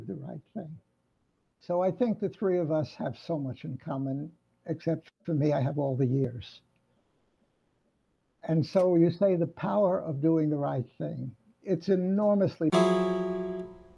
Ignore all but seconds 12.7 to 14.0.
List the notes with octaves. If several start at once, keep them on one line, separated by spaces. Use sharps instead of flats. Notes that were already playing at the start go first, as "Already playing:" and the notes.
F3 F#3 E4 G#4 E5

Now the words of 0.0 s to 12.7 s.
the right thing. So I think the three of us have so much in common, except for me, I have all the years. And so you say the power of doing the right thing. It's enormously